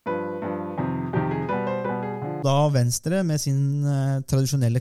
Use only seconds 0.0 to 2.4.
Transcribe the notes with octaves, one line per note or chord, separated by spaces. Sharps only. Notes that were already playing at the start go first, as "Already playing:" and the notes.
G2 F3 B4
G2 F3
F2 C3 D#3
F2 C3 D#3 G4
G#4
B2 G3 B4
C5
B2 G3 B4
G#4
D3 F3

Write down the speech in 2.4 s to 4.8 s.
da Venstre med sin uh, tradisjonelle